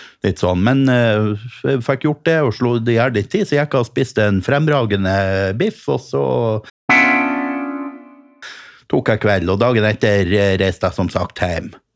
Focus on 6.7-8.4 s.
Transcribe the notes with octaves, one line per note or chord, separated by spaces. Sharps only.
B3 C#4 D4 F4 E5 F#5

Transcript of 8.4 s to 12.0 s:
tok jeg kveld, og dagen etter reiste jeg som sagt hjem.